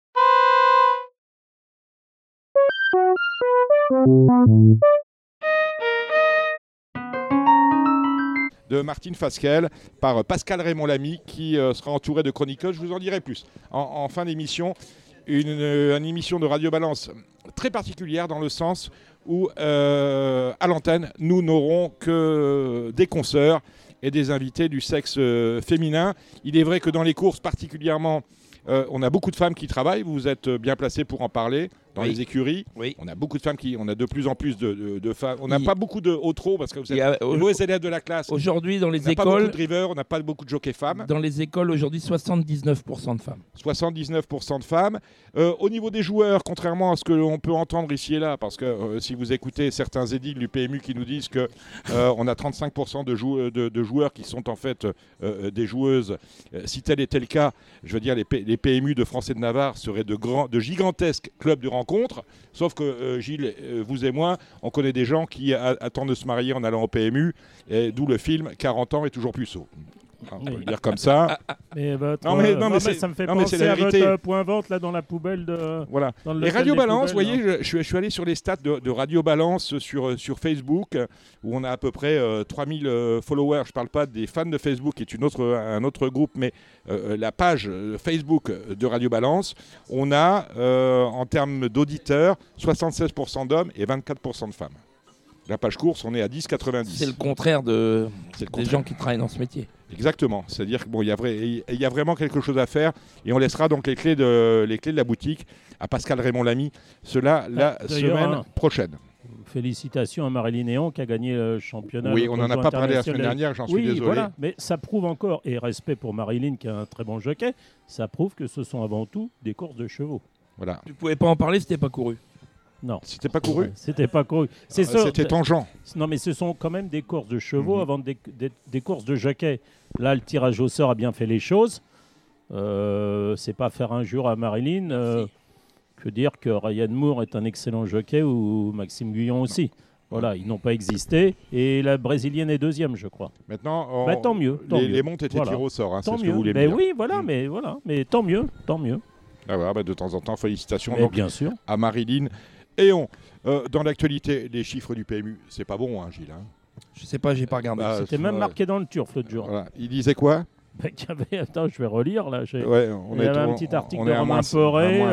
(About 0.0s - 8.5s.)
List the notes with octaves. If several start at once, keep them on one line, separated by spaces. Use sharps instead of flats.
B4 C5
C#5
G6
F#4
F6
B4
D5
C4
C3
B3
A2
D5
D#5
A#4
D#5
B3
C5
C#4
A#5
D#4
E6
B5
G6
C7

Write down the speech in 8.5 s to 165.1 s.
de Martine Fasquelle par euh, Pascal Raymond Lamy qui euh, sera entouré de chroniqueurs. Je vous en dirai plus en, en fin d'émission. Une, une émission de Radio Balance très particulière dans le sens où, euh, à l'antenne, nous n'aurons que des consoeurs et des invités du sexe euh, féminin. Il est vrai que dans les courses particulièrement, euh, on a beaucoup de femmes qui travaillent. Vous êtes euh, bien placés pour en parler dans Oui. les écuries. Oui. On a beaucoup de femmes qui, on a de plus en plus de, de- de femmes. On n'a pas beaucoup de haut trop parce que vous êtes a- les mauvais élèves de la classe. On Aujourd'hui, dans les n'a pas beaucoup écoles, de drivers, on n'a pas beaucoup de jockeys femmes. dans les écoles aujourd'hui, 79% de femmes. 79% de femmes. Euh, au niveau des joueurs, contrairement à ce que l'on peut entendre ici et là, parce que euh, si vous écoutez certains édits du PMU qui nous disent que euh, on a 35% de, jou- de- de joueurs qui sont en fait euh, des joueuses, si tel était le cas, je veux dire les, P- les PMU de France et de Navarre seraient de, grands, de gigantesques clubs de Sauf que euh, Gilles, euh, vous et moi, on connaît des gens qui attendent de se marier en allant au PMU, d'où le film 40 ans et toujours puceau. On peut Oui. le dire comme ça. Mais votre, Non, mais- euh, non, mais ça me fait non, mais c'est penser la à votre vérité. euh, point vente là dans la poubelle de. Voilà. Dans le local Radio des Balance, vous voyez, hein. je, je suis- je suis allé sur les stats de, de Radio Balance sur, euh, sur Facebook, où on a à peu près euh, 3000 euh, followers. Je ne parle pas des fans de Facebook, qui est une autre, un autre groupe, mais euh, la page Facebook de Radio Balance. On a, euh, en termes d'auditeurs, 76% d'hommes et 24% de femmes. La page course, on est à 10,90. C'est le contraire de, le des contraire. gens qui travaillent dans ce métier. Exactement. C'est-à-dire qu'il bon, il y, a vrai- y a vraiment quelque chose à faire et on laissera donc les clés de, les clés de la boutique à Pascal Raymond Lamy. Cela la Ah, d'ailleurs, semaine hein. prochaine. Félicitations à Marilyn Néon qui a gagné le championnat. Oui, on n'en a pas parlé la semaine dernière, j'en suis Oui, désolé. voilà, mais ça prouve encore, et respect pour Marilyn qui est un très bon jockey, ça prouve que ce sont avant tout des courses de chevaux. Voilà. Tu pouvais pas en parler, c'était pas couru. Non. C'était pas couru C'était pas couru. C'est Euh, ça. C'était tangent. Non, mais ce sont quand même des courses de chevaux Mhm. avant des, des- des courses de jockey. Là, le tirage au sort a bien fait les choses. Euh, c'est pas faire un jour à Marilyn. euh, que dire que Ryan Moore est un excellent jockey ou Maxime Guyon aussi. Voilà, ils n'ont pas existé. Et la brésilienne est deuxième, je crois. Maintenant, on- Bah, tant mieux, tant les, mieux. les montes étaient Voilà. tirées au sort, hein, ce que voulez Ben dire. oui, voilà, mais voilà, mais tant mieux, tant mieux. Ah voilà, bah, de temps en temps, félicitations Mais donc, bien sûr. à Marilyn. Et on, euh, dans l'actualité, les chiffres du PMU, c'est pas bon, hein, Gilles. hein. Je sais pas, j'ai pas regardé. Bah, C'était même ouais. marqué dans le turf l'autre jour. Voilà. Il disait quoi? Qu'il y avait- Attends, je vais relire là. Ouais, on Il y avait un petit article on de Romain moins, Poré, à moins